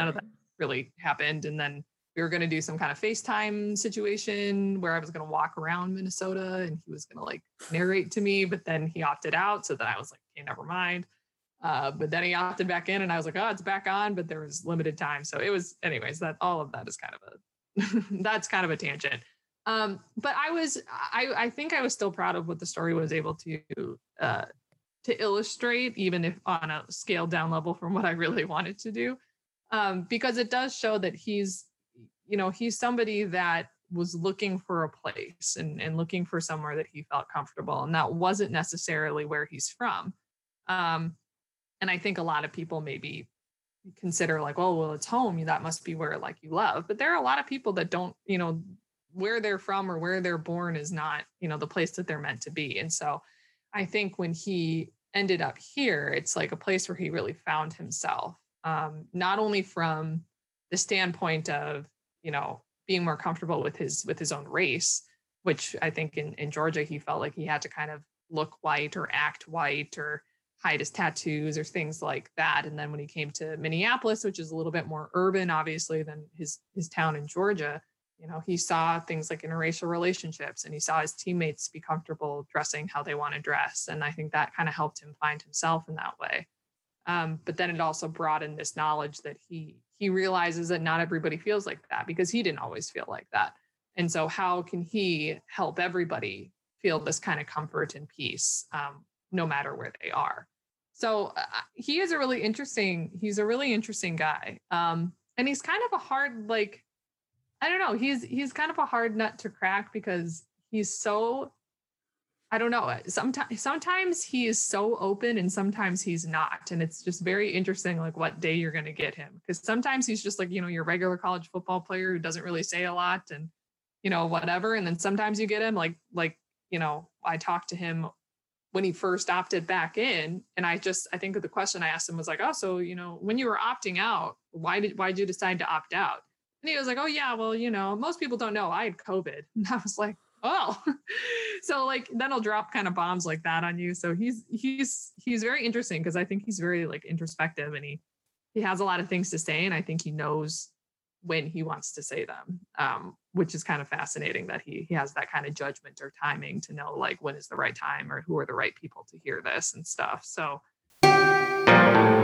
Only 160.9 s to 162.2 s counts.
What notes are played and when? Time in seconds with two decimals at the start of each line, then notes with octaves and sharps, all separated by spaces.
161.03 G4
161.67 A#2 F3 G3
161.95 A2